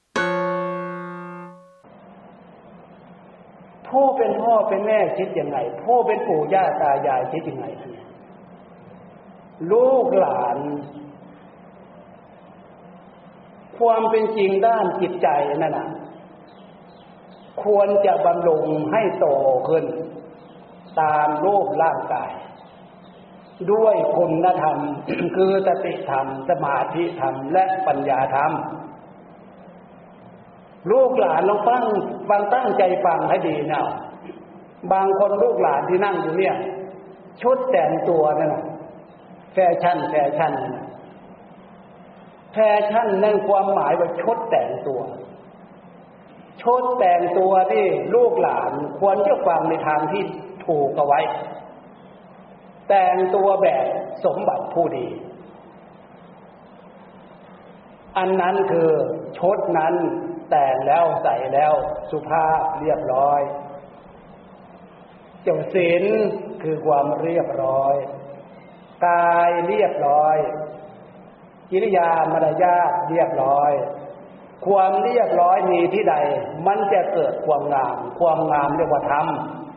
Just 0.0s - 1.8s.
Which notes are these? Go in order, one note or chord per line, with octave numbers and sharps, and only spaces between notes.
F3 C#5 F#6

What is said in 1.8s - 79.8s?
ผู้เป็นพ่อเป็นแม่คิดยังไง ผู้เป็นปู่ย่าตายายคิดยังไงลูกหลานความเป็นจริงด้านจิตใจนั่นนะควรจะบำรุงให้โตขึ้นตามรูปร่างกายด้วยคุณธรรมคือสติธรรม สมาธิธรรม และปัญญาธรรมลูกหลานลองฟังบางตั้งใจฟังให้ดีนะบางคนลูกหลานที่นั่งอยู่เนี่ยชุดแต่งตัวนั่นนะแฟชั่นแฟชั่นแฟชั่นนั่นความหมายว่าชุดแต่งตัวชุดแต่งตัวที่ลูกหลานควรจะฟังในทางที่ถูกเอาไว้แต่งตัวแบบสมบัติผู้ดีอันนั้นคือชุดนั้นแต่งแล้วใส่แล้วสุภาพเรียบร้อยเจ้าศีลคือความเรียบร้อยกายเรียบร้อยกิริยามารยาทเรียบร้อยความเรียบร้อยมีที่ใดมันจะเกิดความงาม ความงามเรียกว่าธรรม